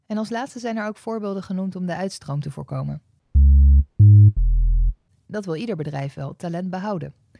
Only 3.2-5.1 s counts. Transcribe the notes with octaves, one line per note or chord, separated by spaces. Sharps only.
C#2
G#2
E1